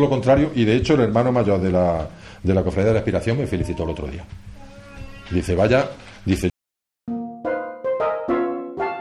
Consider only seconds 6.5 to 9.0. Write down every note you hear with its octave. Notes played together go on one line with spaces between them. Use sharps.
A#3
D#4 B4 C5 F5
C5
A#4 D#5 E5 G#5
B3 C#4 F4 C#5 E5
F#4 G4 F5 A5